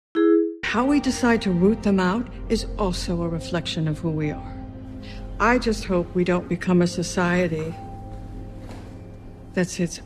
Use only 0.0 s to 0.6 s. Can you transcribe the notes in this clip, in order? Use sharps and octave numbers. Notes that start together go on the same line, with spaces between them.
E4 G#4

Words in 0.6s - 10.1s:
how we decide to root them out is also a reflection of who we are. I just hope we don't become a society that sits